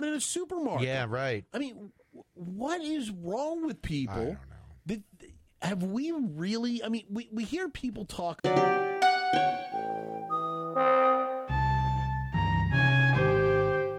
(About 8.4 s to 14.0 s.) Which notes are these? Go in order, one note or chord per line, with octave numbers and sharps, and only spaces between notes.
F#3 D5
G4
F#5
C#5 G5
A1 G5
E3 D#6
C4 D#6
C2 A5
C#2 G2 E3 A#5
C3 C#4 G#5
G#1 D#3 D4 G4 C5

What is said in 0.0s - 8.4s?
in a supermarket yeah right I mean, what is wrong with people? I don't know. That, have we really? I mean, we, we hear people talk